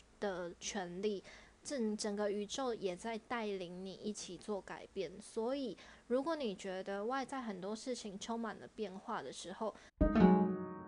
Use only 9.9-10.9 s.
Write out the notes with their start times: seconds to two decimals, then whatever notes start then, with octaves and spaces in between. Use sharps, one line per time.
10.01 G#3 D#4
10.15 A3
10.20 F#3 G#3